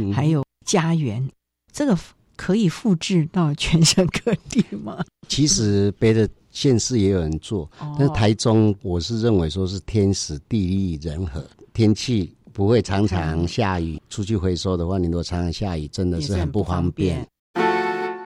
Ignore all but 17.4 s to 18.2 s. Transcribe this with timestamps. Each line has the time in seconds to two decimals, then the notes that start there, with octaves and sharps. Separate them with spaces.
17.56 F3 A3 F#4 A4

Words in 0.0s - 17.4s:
还有家园，这个可以复制到全省各地吗？其实别的县市也有人做，但台中我是认为说是天时地利人和，天气不会常常下雨，出去回收的话，你如果常常下雨，真的是很不方便。